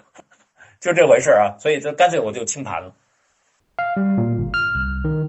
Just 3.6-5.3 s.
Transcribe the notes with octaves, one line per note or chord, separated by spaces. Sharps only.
F5
G3
A#2
G1
F6
C2
D#3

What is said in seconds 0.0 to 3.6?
就这回事啊，所以就干脆我就清盘了。